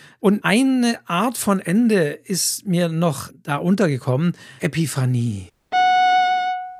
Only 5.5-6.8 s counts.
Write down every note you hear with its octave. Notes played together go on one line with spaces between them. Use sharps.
F#5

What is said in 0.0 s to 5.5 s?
und eine Art von Ende ist mir noch da untergekommen, Epiphanie.